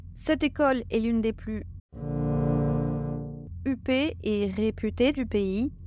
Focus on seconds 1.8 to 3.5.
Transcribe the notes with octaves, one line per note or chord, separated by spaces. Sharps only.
A#1 D3